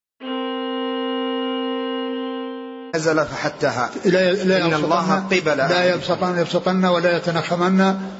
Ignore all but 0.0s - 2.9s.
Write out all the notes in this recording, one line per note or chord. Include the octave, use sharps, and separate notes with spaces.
C4 A#4